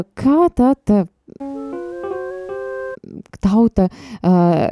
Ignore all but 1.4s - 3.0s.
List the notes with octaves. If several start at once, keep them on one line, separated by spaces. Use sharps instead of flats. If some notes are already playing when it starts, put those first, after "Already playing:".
Already playing: C#4
A4
F4 B4
C5
G4
F#4 C5
C#5
G4 C5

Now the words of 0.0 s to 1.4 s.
kā tad